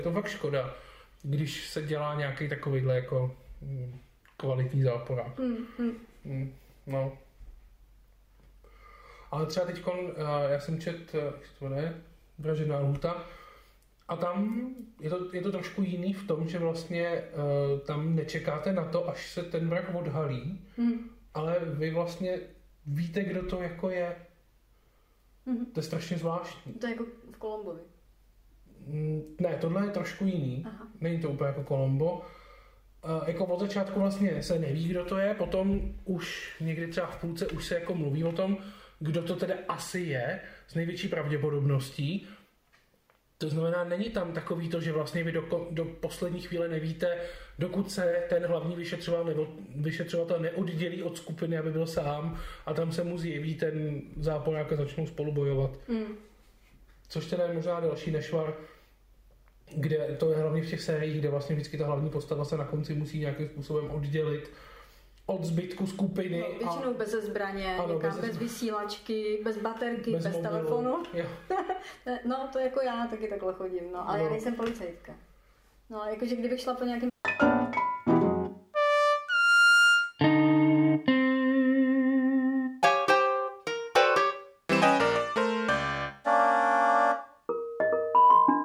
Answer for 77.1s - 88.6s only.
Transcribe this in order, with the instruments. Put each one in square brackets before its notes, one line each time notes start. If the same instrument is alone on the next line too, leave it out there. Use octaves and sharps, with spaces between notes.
[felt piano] A6 D#7
A#1 B3 D4 C#5 D5 F6
B5 C#7
B2 E3 B3 E4 G4
F2 F#3 G#3
[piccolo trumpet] D5
F6
[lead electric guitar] D3 D#4
C4
[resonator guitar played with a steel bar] G4 C#5 F5 G#5
G4 C5 G5
A#4
F#4 A4 B4 C5 D5 G5
G4 C#5
[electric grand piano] E3 G3 C4 E7
C#4 B4 D#5 G5 G#5
A#1 A#4 D5
D5
A3 A#4 C5
C#2 D5 G6
[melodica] A#3 C#4 D4 D5
[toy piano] A#4
D#5
A#4
B5
C6
D4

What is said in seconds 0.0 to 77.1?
to fakt škoda, když se dělá nějaký takovýhle jako mm, kvalitní záporák. Mm, mm. Mm, no. Ale třeba teď, já jsem čet, jak se to jmenuje, Vražená lhuta, a tam je to, je to trošku jiný v tom, že vlastně uh, tam nečekáte na to, až se ten vrah odhalí, mm. ale vy vlastně víte, kdo to jako je. Mm. To je strašně zvláštní. To je jako v Kolombovi. Mm, ne, tohle je trošku jiný. Aha. Není to úplně jako Kolombo. Uh, jako od začátku vlastně se neví, kdo to je, potom už někdy třeba v půlce už se jako mluví o tom, kdo to teda asi je, s největší pravděpodobností. To znamená, není tam takový to, že vlastně vy do, do poslední chvíle nevíte, dokud se ten hlavní vyšetřovatel, nebo vyšetřovatel neoddělí od skupiny, aby byl sám a tam se mu zjeví ten záporák a začnou spolu bojovat. Mm. Což teda je možná další nešvar, kde to je hlavně v těch sériích, kde vlastně vždycky ta hlavní postava se na konci musí nějakým způsobem oddělit od zbytku skupiny. No, většinou a... bez zbraně, ano, někam, bez, bez vysílačky, bez baterky, bez, bez telefonu. no, to jako já taky takhle chodím, no, ale no. já nejsem policajtka. No, jakože kdybych šla po nějakém